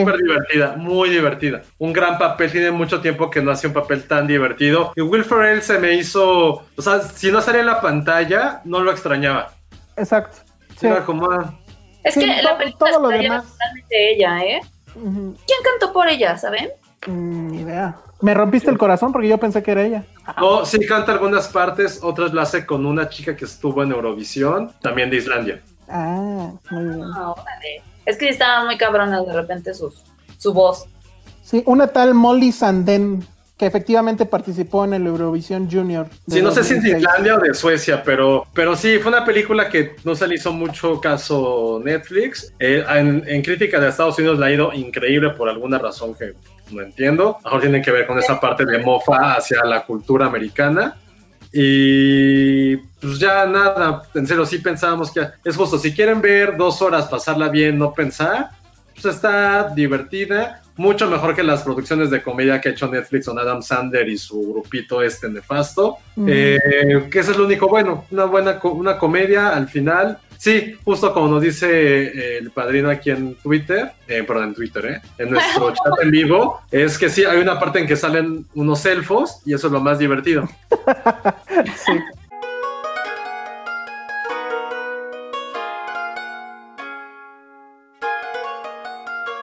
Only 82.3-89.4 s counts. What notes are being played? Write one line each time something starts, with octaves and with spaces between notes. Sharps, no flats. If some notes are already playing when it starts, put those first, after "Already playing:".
Already playing: B3 G#4
B4
C#5
D#5
F#5
A#3 D#4 G#4 G#5
G#5
F#5
D#5
F5
G#5
G#5
A#4
B3 D#4 F#4 B4
A#4
B4
D#5
C#5
A#3 F4 G#4 D#5
F#5
F5
F#5
C#4 F4 G#4
A#3 F4 G#4 G#5
F#5
B4
C#5
D#5
F#5
F5
A#3 C#5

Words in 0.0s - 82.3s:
Súper divertida, muy divertida. Un gran papel, tiene mucho tiempo que no hace un papel tan divertido. Y Will Ferrell se me hizo, o sea, si no salía en la pantalla, no lo extrañaba. Exacto. Sí. Era como, ah, Es Sí, que la película todo lo está llena demás. totalmente de ella, ¿eh? ¿Quién cantó por ella, saben? Mm, Ni idea. Me rompiste el corazón porque yo pensé que era ella. oh, sí canta algunas partes, otras la hace con una chica que estuvo en Eurovisión, también de Islandia. Ah, muy bien. Ah, órale. Es que sí estaban muy cabronas de repente sus, su voz. Sí, una tal Molly Sanden, que efectivamente participó en el Eurovisión Junior. Sí, no sé si es de 2006. Islandia o de Suecia, pero, pero sí, fue una película que no se le hizo mucho caso Netflix. Eh, en, en crítica de Estados Unidos le ha ido increíble por alguna razón que no entiendo. Mejor tiene que ver con esa parte de mofa hacia la cultura americana. Y pues ya nada, en serio, sí pensábamos que es justo. Si quieren ver dos horas, pasarla bien, no pensar, pues está divertida. Mucho mejor que las producciones de comedia que ha hecho Netflix con Adam Sander y su grupito este nefasto. Mm. Eh, que eso es lo único bueno. Una buena co- una comedia al final. Sí, justo como nos dice eh, el padrino aquí en Twitter, eh, perdón, en Twitter, ¿eh? en nuestro chat en vivo, es que sí, hay una parte en que salen unos elfos y eso es lo más divertido. Sí.